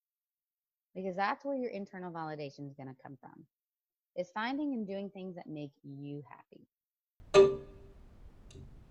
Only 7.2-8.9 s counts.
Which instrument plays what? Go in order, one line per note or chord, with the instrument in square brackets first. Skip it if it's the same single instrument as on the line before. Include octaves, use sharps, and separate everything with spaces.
[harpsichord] D3 G3 A#3 C4 G4